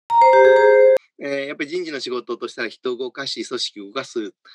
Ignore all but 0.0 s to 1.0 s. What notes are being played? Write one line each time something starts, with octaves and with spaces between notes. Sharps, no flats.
A#5
C5
G4
G#4
C5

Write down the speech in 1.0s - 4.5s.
えーやっぱり人事の仕事としたら人を動かし、組織を動かす。